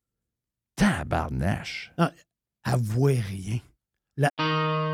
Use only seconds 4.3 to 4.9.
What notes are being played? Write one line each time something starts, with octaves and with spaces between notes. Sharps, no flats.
D#3 D#4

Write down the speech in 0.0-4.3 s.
Tabarnache. Elle voit rien.